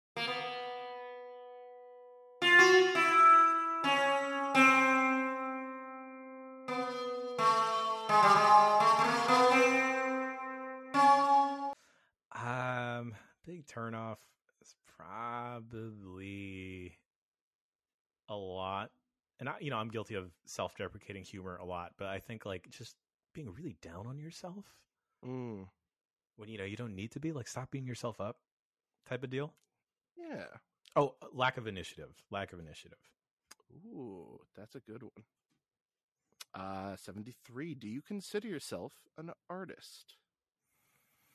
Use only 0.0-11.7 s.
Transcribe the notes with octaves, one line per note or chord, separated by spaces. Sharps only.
A#3
B3
F4
F#4
E4
C#4
C4
B3
A3
G#3
G3
G#3
A3
A3
A#3
B3
C4
C#4